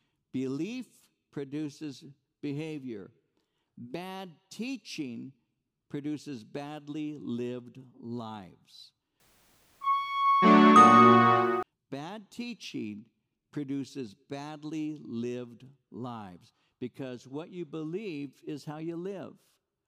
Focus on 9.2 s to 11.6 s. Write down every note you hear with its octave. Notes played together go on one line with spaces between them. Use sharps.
C#6
F#3 A3 D4
A#2 F#4 D#6